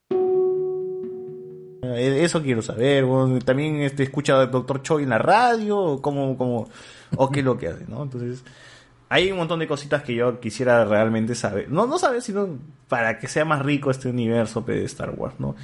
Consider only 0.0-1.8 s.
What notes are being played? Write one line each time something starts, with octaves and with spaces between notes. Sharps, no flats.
A#3 F#4
D#3
D#3
F#3
A#3
D#3
D#3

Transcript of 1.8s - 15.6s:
Eh, Eso quiero saber. También este, escucha al Doctor Choi en la radio, cómo, cómo, o qué es lo que hace, ¿no? Entonces, hay un montón de cositas que yo quisiera realmente saber. No, no saber, sino para que sea más rico este universo de Star Wars, ¿no?